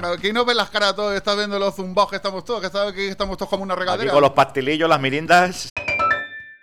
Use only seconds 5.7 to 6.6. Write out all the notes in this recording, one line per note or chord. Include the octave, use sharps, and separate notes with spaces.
D#7
D7
E6
A6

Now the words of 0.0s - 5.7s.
Esto- aquí no ves las caras todos, estás viendo los zumbados que estamos todos, que está- aquí estamos todos como una Aquí regadera. con los pastilillos, las mirindas.